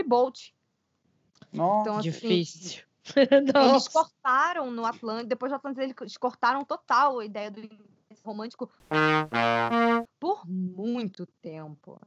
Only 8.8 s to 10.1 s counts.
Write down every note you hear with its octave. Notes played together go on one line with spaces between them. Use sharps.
D#3
A#2
A#3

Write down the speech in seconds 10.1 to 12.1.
por muito tempo.